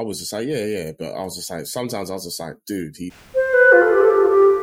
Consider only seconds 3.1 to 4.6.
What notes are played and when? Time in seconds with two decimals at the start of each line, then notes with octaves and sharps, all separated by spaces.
3.35 C5
3.53 B4
3.72 F4
3.82 A4
3.92 G4
4.01 A4
4.10 G4
4.23 F4
4.29 G4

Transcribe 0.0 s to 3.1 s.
was just like, yeah, yeah. But I was just like, sometimes I was just like, dude, he